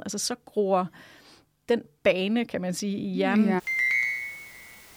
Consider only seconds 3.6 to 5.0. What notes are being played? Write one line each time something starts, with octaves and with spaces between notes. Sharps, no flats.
C7
B6
C#7
C#7